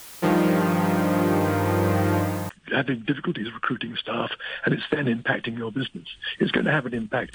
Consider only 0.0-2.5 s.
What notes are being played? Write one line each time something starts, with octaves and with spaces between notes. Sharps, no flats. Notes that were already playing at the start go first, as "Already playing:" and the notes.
G2 D#3 F3